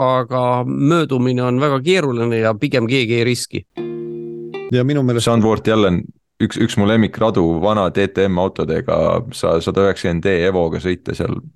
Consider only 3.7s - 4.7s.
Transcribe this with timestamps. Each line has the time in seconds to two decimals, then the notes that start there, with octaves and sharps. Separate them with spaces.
3.77 D#3 A#3 F4
4.54 G4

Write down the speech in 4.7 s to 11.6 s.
ja minu meelest. Sandvoort jälle üks, üks mu lemmikradu vana DTM autodega, sa sada üheksakümmend D Evoga sõita seal,